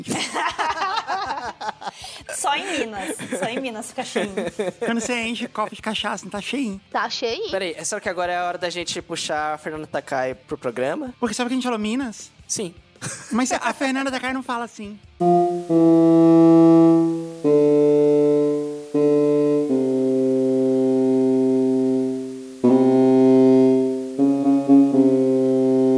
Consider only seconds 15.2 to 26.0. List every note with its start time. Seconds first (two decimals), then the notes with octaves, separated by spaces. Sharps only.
15.21 F3
15.70 E3
17.45 D3
18.95 D3
19.70 C3
22.64 B2
22.69 C3
24.19 C#3
24.44 C#3
24.69 C#3
24.93 C3